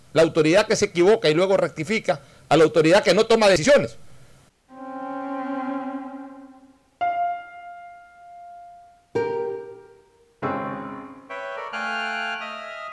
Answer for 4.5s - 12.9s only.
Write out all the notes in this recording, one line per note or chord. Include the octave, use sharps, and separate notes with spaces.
C4 C#4
F5
G4 A#4
G#1 C#3 C4 C#4 G#4 E6
B4 C#5 E5 G5
A4 A#4 D5
A3 F5 G5 G#5 F6 F#6
D#5 E5 D#6 F6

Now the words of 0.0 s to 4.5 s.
la autoridad que se equivoca y luego rectifica a la autoridad que no toma decisiones.